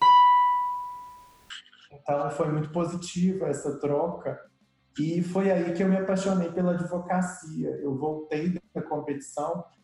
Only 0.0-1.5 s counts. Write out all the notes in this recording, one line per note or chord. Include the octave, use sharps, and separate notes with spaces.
B5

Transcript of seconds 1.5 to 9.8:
então foi muito positiva essa troca e foi aí que eu me apaixonei pela advocacia. Eu voltei da competição